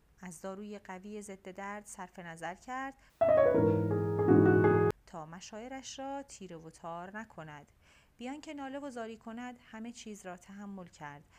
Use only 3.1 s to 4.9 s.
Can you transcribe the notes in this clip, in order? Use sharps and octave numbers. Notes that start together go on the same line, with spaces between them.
E5
D#5
C#5
B4
G#2 E3 A#4
G#4
G#4
G#2 E3 F#4
F#4
G#4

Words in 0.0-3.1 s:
از داروی قوی ضد درد صرف نظر کرد